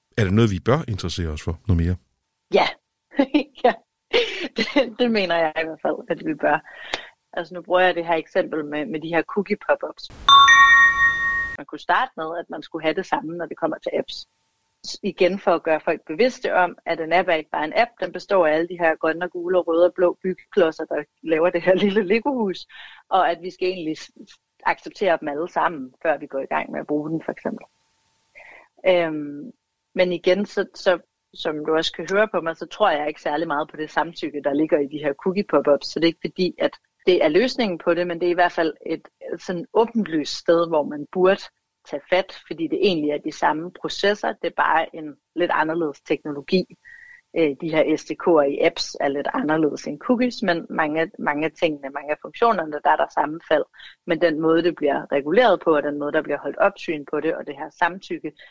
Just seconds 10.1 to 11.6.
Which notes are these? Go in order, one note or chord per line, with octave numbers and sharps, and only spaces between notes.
C#6
A#6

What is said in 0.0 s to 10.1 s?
Er det noget, vi bør interessere os for noget mere? Ja, ja. Det, det mener jeg i hvert fald, at vi bør. Altså nu bruger jeg det her eksempel med, med de her cookie pop-ups.